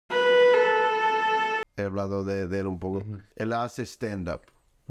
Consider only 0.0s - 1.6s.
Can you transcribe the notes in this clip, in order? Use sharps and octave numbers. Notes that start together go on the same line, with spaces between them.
B4
A4